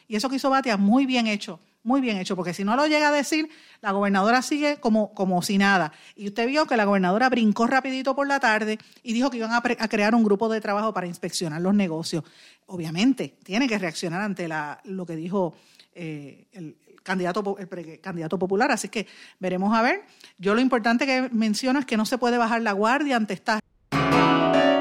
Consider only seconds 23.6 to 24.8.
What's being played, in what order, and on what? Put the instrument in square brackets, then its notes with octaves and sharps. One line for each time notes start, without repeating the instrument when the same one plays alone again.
[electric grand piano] D2 [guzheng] C#3 E3 D5
[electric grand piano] E3 B3 G#4 [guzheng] D4 D#4 F#4 [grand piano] B5 E6
[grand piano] E5
[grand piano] C#4 E5 [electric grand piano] D5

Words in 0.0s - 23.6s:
Y eso que hizo Batia, muy bien hecho, muy bien hecho, porque si no lo llega a decir, la gobernadora sigue como, como si nada. Y usted vio que la gobernadora brincó rapidito por la tarde y dijo que iban a, crear un grupo de trabajo para inspeccionar los negocios obviamente tiene que reaccionar ante lo que dijo eh, el, candidato, el candidato popular. Así que veremos a ver. Yo lo importante que menciono es que no se puede bajar la guardia ante esta